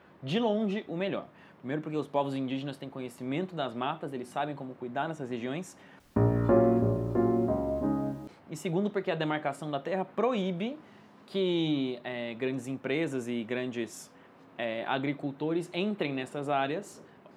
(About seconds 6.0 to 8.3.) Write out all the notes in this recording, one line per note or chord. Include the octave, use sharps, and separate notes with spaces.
A#1
A#2 F#3 C#4 F4
A#1
A#2 F#3 C#4 F4
C#2
C#3 G#3 D#4